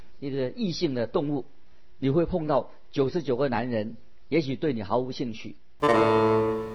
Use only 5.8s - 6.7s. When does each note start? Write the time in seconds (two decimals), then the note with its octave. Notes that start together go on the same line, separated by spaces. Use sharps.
5.83 D3
5.88 A#2
5.93 A2